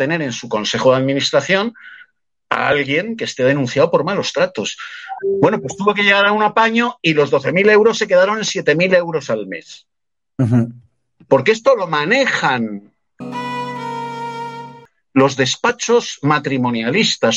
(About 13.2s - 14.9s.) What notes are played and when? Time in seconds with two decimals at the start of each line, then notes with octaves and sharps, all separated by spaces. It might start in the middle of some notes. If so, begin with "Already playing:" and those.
Already playing: C#2 C#3 F#3 B3
13.32 B4
13.78 A#4